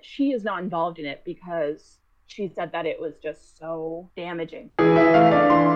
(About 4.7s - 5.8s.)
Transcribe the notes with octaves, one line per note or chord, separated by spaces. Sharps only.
E3 G#4
E3 E5
A3 F5
D4 D5
E3 C6